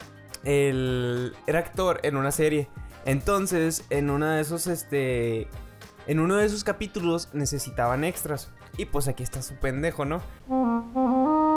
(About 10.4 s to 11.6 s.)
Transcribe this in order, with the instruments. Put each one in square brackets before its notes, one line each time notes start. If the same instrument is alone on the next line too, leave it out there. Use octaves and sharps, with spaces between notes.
[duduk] C4
A#3
C4
A#3
C4
D#4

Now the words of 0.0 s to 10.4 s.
El. Era actor en una serie. Entonces, en uno de esos, este. En uno de esos capítulos necesitaban extras. Y pues aquí está su pendejo, ¿no?